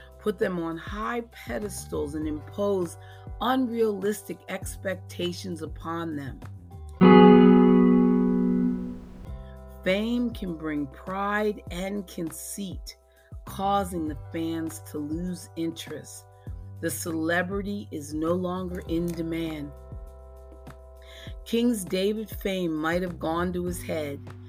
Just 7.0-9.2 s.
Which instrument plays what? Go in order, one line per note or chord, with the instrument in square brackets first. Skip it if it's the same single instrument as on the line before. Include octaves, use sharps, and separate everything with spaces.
[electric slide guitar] F#3 B3 G#4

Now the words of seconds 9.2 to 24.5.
Fame can bring pride and conceit, causing the fans to lose interest. The celebrity is no longer in demand. King's David fame might have gone to his head.